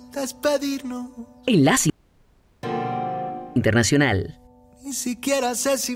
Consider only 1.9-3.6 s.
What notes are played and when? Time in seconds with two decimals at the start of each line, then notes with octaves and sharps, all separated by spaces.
2.63 B2 D3 F3 G3 A#3 C4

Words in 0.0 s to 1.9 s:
despedirnos. Enlace